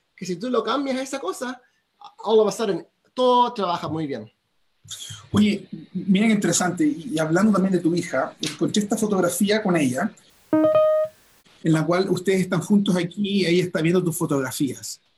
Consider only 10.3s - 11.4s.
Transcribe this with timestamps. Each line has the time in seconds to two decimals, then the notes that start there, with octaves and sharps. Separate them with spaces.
10.53 D#4
10.64 D#5
10.75 D#5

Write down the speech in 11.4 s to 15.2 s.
en la cual ustedes están juntos aquí y ella está viendo tus fotografías.